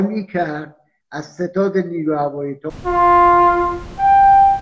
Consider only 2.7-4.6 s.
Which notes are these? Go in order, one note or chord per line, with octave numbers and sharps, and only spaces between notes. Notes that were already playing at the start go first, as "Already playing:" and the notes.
F4
G5